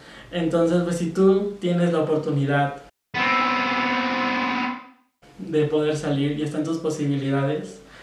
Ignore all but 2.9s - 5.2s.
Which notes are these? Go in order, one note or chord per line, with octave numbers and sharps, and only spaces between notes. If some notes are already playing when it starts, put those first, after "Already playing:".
B3 C4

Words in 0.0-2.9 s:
Entonces, pues si tú tienes la oportunidad